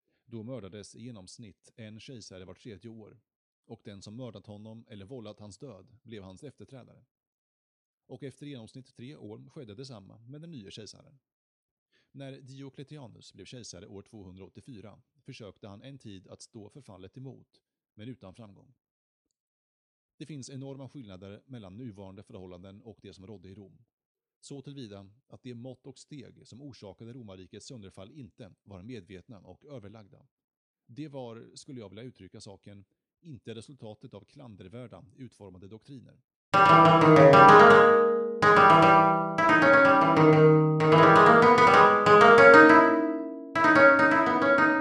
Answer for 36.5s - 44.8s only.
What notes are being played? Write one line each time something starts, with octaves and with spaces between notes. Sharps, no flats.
G3
E3 G3
E3
D#3
C#3
G3
G#3
A#3
G#3
G#3
G3
E3
G3
E4
D#4
C#4
C#4
G3
E3
D#3
D#3
D#3
E3
G3 G#3
G#3
A#3
B3
B3
G3
G#3
G#3
A#3
C#4
D#4
E4
E4
D#4
C#4
D#4
E4
B3
C#4
D#4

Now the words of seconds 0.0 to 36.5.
Då mördades i genomsnitt en kejsare vart tredje år och den som mördat honom eller vållat hans död blev hans efterträdare. Och efter i genomsnitt tre år skedde detsamma med den nya kejsaren. När Diocletianus blev kejsare år 284 försökte han en tid att stå förfallet emot, men utan framgång. Det finns enorma skillnader mellan nuvarande förhållanden och det som rådde i Rom. Så tillvida att de mått och steg som orsakade romarrikets sönderfall inte var medvetna och överlagda. Det var, skulle jag vilja uttrycka saken, inte resultatet av klandervärda utformade doktriner.